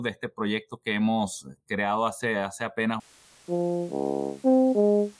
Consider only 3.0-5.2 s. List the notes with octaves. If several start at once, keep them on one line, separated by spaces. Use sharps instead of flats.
F3
C#2
C4
G#3